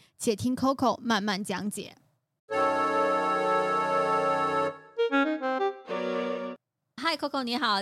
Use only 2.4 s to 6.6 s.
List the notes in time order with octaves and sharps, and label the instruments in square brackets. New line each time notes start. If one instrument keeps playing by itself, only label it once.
[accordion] F#2 D#3 A4 C#5
[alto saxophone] A#4
C#4
D#4
C4
G4
[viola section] F#3 B3 A#4 C#5 D5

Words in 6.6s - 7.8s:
嗨，Coco，你好！